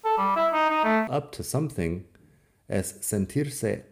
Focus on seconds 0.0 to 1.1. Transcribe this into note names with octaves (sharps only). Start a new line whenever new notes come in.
A4
G3
E4
D#4
D#4
A3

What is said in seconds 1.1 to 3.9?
up to something es sentirse